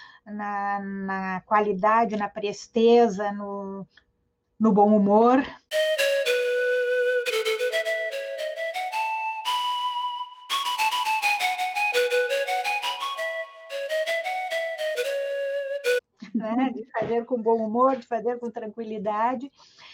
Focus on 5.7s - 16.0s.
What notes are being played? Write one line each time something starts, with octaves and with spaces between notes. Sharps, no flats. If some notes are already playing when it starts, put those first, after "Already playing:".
D#5
C#5
B4
B4
A4
A4
B4
E5
E5
C#5
D#5
E5
F#5
A5
B5
C#6
B5
A5
B5
A5
G#5
F#5
F#5
G#5
B4
B4
C#5
F#5
G#5
B5
C#6
E5
C#5
D#5
E5
F#5
E5
D#5
B4
C#5
B4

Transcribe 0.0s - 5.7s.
na, na qualidade, na presteza, no, no bom humor,